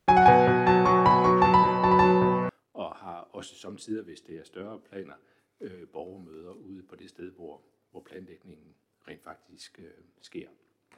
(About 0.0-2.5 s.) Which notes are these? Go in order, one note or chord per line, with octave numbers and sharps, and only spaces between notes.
F#3 G#5
F#5
B2 G#5
B2
F#3 A5
F#3 C#6
B2 B5
F#3 C#6
F#3 A5
B5
F#3
F#3 A5
B5
F#3 A5
B2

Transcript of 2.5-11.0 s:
og har også samtidig, hvis det er større planer, øh, borgermøder ude på det sted, hvor, hvor planlægningen rent faktisk øh, sker.